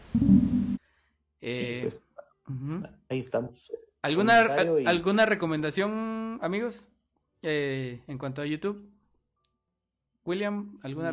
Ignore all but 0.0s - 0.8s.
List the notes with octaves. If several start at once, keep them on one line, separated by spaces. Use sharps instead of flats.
A#3
C#4
G3
B3